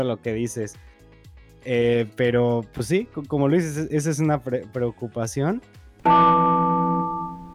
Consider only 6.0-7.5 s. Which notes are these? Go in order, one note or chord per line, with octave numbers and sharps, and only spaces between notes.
F2 E3 A5 D6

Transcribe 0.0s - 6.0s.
lo que dices. Eh, pero pues sí, como lo dices, esa es una preocupación